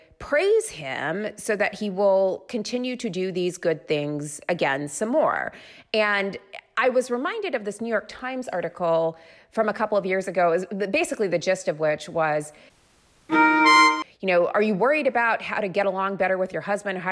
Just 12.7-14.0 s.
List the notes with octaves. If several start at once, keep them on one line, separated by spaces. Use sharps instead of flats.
D#4 A#4
C6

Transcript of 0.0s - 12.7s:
praise him so that he will continue to do these good things again some more. And I was reminded of this New York Times article from a couple of years ago, is basically the gist of which was,